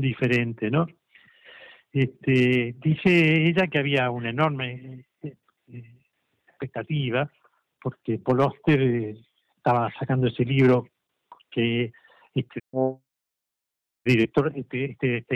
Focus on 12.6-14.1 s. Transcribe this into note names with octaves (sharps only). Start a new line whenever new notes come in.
C3